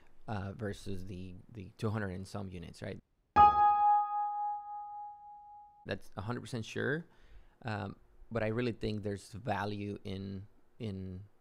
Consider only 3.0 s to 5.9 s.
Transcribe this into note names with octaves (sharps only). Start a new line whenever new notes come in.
G#5 D#6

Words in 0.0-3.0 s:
uh, versus the the 200 and some units, right?